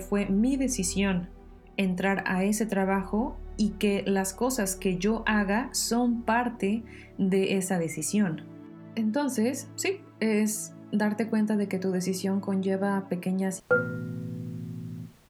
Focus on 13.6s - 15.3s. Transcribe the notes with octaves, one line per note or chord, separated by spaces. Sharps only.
A1 B2 B4